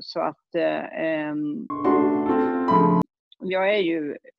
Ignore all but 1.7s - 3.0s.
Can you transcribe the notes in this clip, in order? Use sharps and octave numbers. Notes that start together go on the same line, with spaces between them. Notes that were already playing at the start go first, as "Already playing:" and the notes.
Already playing: C6 C#6
A3 D4 F#4 C6
C4 F4 A4
C#3 F3 A3 B5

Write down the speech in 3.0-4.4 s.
jag är ju